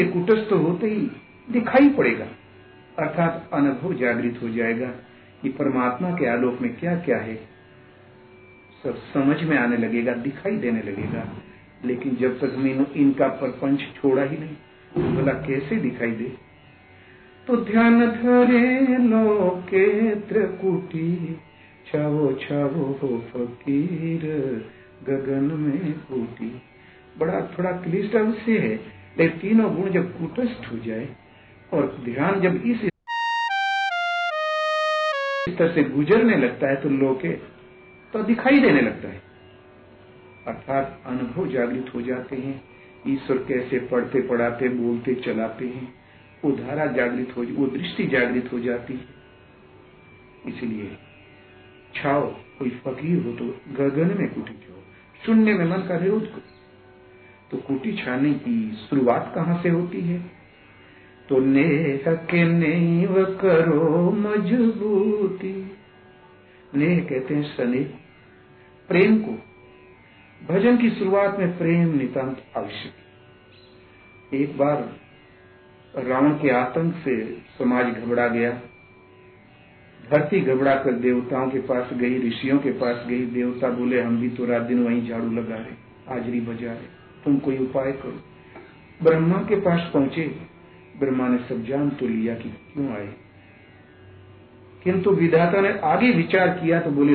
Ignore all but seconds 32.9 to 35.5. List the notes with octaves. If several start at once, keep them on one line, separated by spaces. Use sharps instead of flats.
A#5
G5
F5
D#5
C#5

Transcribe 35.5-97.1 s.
स्तर से गुजरने लगता है तो लोके तो दिखाई देने लगता है। अर्थात अनुभव जागृत हो जाते हैं, ईश्वर कैसे पढ़ते पढ़ाते बोलते चलाते हैं, वो धारा जागृत हो, वो दृष्टि जागृत हो जाती है। इसलिए छाओ कोई फकीर हो तो गगन में कुटी छो शून्य में मन का विरोध करो तो कुटी छाने की शुरुआत कहाँ से होती है? तो नेह के नहीं करो मजबूती। नेह कहते हैं सने, प्रेम को। भजन की शुरुआत में प्रेम नितांत आवश्यक एक बार रावण के आतंक से समाज घबरा गया। धरती घबरा कर देवताओं के पास गई, ऋषियों के पास गई, देवता बोले, हम भी तो रात दिन वहीं झाड़ू लगा रहे हाजरी बजा रहे, तुम कोई उपाय करो। ब्रह्मा के पास पहुँचे। ब्रह्मा ने सब जान तो लिया कि क्यों आए। किंतु विधाता ने आगे विचार किया तो बोले,